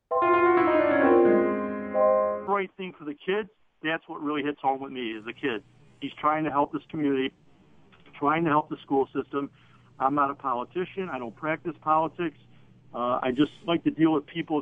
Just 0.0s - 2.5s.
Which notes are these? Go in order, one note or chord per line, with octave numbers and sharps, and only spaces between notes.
B4 E5 G5 C6
F4
F4
F#4
E4
D#4
D4
C#4
C4 F4 A#4 D5 G5
G#3
C5 D#5 G5 C6